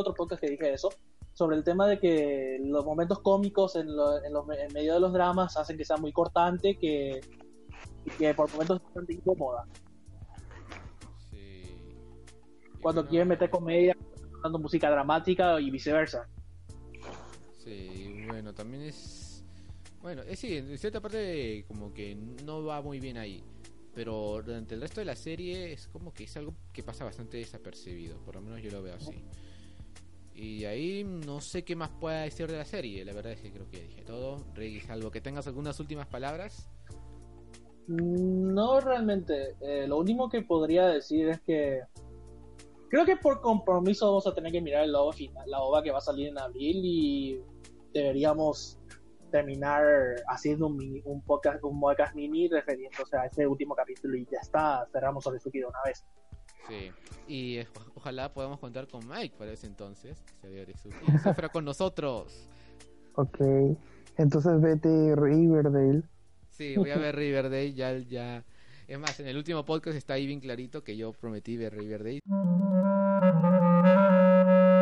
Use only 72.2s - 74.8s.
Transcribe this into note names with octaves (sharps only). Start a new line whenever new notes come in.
G3
F3
G3
F#3
G3
F#3
E3
F3
F#3
F3
F#3
G3
F#3
F#3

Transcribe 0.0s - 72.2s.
otro podcast que dije eso, sobre el tema de que los momentos cómicos en, lo- en, los- en medio de los dramas hacen que sea muy cortante, que, y que por momentos es bastante incómoda. Sí. Cuando bueno, quieren meter comedia, dando música dramática y viceversa. Sí, bueno, también es. Bueno, es sí, en cierta parte como que no va muy bien ahí. Pero durante el resto de la serie es como que es algo que pasa bastante desapercibido. Por lo menos yo lo veo así. Y ahí no sé qué más pueda decir de la serie. La verdad es que creo que dije todo. Reggie, salvo que tengas algunas últimas palabras. No realmente. Eh, lo único que podría decir es que creo que por compromiso vamos a tener que mirar el OVA final, la OVA que va a salir en abril y deberíamos terminar haciendo un, mini- un podcast, un podcast mini refiriéndose a ese último capítulo y ya está, cerramos Orezuki de una vez. Sí. Y eh, ojalá podamos contar con Mike para ese entonces. Que se sufra con nosotros. Ok. Entonces vete Riverdale. Sí, voy a ver Riverdale, ya, ya. Es más, en el último podcast está ahí bien clarito que yo prometí ver Riverdale,